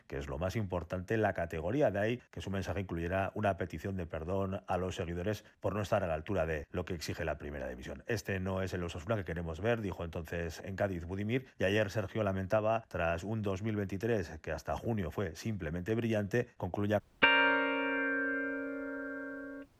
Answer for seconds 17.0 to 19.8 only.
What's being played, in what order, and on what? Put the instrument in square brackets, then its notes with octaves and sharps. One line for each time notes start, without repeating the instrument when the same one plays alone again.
[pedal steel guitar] C#4 A#4 C5 D5 A#5